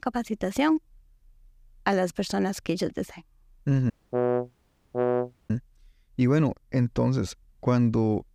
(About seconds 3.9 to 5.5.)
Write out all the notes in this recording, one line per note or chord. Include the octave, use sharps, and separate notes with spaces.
B2
B2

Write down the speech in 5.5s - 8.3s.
Y bueno, entonces, cuando